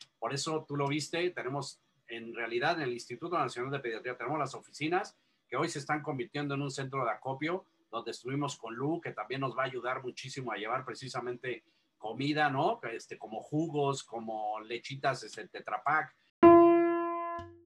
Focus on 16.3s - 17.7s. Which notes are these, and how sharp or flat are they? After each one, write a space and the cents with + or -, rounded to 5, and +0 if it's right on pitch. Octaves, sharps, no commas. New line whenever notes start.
F4 -45